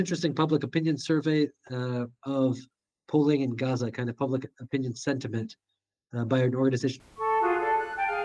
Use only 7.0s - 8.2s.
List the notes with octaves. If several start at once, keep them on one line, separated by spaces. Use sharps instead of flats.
A4 C#6
F4 F#4 G#4
A4 D5
F#6
G5 A5
G#4 F5